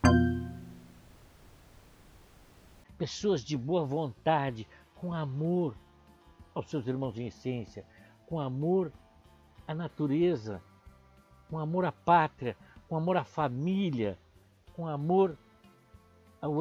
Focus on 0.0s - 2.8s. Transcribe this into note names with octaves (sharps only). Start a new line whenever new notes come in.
F2 B2 F4 G6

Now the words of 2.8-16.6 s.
pessoas de boa vontade, com amor, aos seus irmãos em essência, com amor à natureza, com amor à pátria, com amor à família, com amor ao